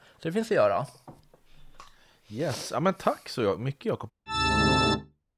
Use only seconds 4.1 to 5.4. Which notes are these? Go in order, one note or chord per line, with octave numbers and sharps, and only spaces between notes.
D2 G#2 C3 A5 E6 A6